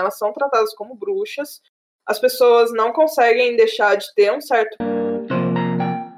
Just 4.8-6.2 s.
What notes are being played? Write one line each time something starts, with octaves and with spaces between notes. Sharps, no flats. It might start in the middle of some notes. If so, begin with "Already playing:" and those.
Already playing: G2 G3 A#3 A#4
C3 F3 A#3 C5
A#5
G5